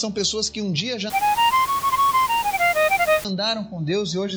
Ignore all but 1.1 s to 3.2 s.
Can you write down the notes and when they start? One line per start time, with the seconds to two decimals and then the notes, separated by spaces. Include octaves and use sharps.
1.12 G5
1.21 G#5
1.36 A#5
1.52 C6
1.67 C#6
1.82 C#6
1.92 C6
1.97 C#6
2.13 C6
2.28 A#5
2.44 G#5
2.52 G5
2.59 F5
2.75 D#5
2.90 G5
2.99 F5
3.07 D#5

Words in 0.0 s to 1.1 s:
são pessoas que um dia já